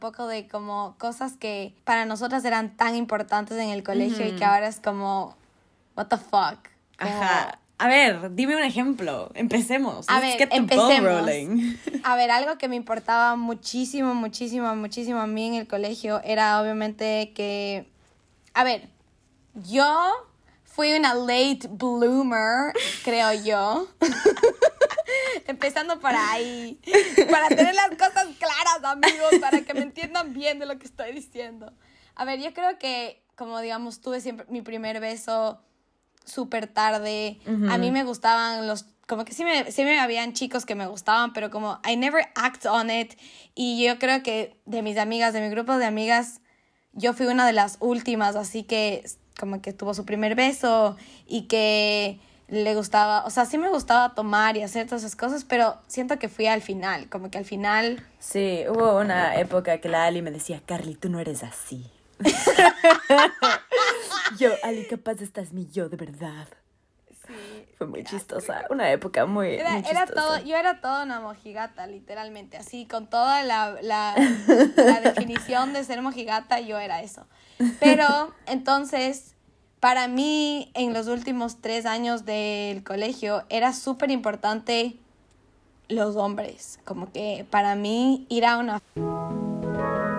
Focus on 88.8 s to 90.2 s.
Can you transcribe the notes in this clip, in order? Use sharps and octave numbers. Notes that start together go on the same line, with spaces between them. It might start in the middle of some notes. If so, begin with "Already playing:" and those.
E3 E4 G#4
G#3 B3
E3 G#4 B4
D#5
A4 C#5
G#3 B3 B4 D#5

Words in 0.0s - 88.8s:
poco de como cosas que para nosotras eran tan importantes en el colegio y que ahora es como, what the fuck. Como- Ajá. A ver, dime un ejemplo. Empecemos. A Let's ver, get the ball empecemos. rolling. A ver, algo que me importaba muchísimo, muchísimo, muchísimo a mí en el colegio era obviamente que, a ver, yo fui una late bloomer, creo yo. Empezando por ahí, para tener las cosas claras, amigos, para que me entiendan bien de lo que estoy diciendo. A ver, yo creo que, como digamos, tuve siempre mi primer beso súper tarde. A mí me gustaban los... Como que sí me, sí me habían chicos que me gustaban, pero como I never act on it. Y yo creo que de mis amigas, de mi grupo de amigas, yo fui una de las últimas, así que como que tuvo su primer beso y que le gustaba, o sea, sí me gustaba tomar y hacer todas esas cosas, pero siento que fui al final, como que al final... Sí, hubo una época que la Ali me decía, Carly, tú no eres así. yo, Ali, capaz esta es mi yo de verdad. Fue muy chistosa. Una época muy, Era, muy era chistosa. todo, yo era toda una mojigata, literalmente, así, con toda la, la, la definición de ser mojigata, yo era eso. Pero, entonces, para mí, en los últimos tres años del colegio, era súper importante los hombres. Como que para mí ir a una